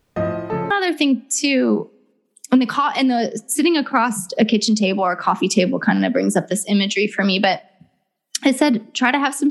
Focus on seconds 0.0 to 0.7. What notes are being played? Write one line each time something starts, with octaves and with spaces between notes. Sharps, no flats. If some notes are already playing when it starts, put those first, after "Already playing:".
A2 F3 D#5
C#3 F3 A4